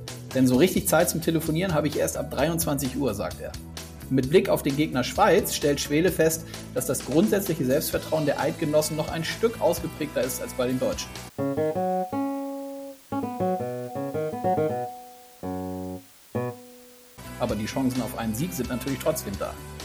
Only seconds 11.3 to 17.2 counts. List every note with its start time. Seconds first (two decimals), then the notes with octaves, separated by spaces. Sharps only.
11.38 C#3
11.57 D#3
11.75 F#3
12.13 C#4
13.12 C#4
13.23 B3
13.40 F#3
13.60 B2
13.95 C#3
14.14 D#3
14.32 B3
14.44 F#3
14.57 D#3
14.69 B2
15.43 F#2
16.35 B2